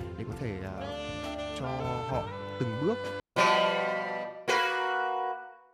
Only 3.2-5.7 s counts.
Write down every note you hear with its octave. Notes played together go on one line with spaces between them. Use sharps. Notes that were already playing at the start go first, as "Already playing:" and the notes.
B2 F3 G3
A#3 F#4 B4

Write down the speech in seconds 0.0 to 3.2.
để có thể uh, cho họ từng bước